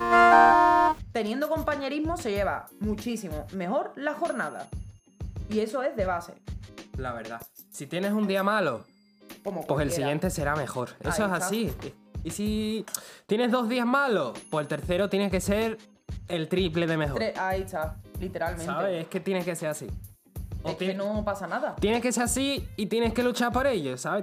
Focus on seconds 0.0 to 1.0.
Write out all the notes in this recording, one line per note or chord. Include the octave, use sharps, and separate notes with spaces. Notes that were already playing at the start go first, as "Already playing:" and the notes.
Already playing: A#3 F4
F5
D#4 G5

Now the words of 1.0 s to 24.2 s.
Teniendo compañerismo se lleva muchísimo mejor la jornada. Y eso es de base. La verdad. Si tienes un día malo, Como pues el siguiente será mejor. Eso Ahí es está. así. Y si tienes dos días malos, pues el tercero tiene que ser el triple de mejor. Tre- Ahí está, literalmente. ¿Sabes? Es que tiene que ser así. O Es que no pasa nada. Tienes que ser así y tienes que luchar por ello, ¿sabes?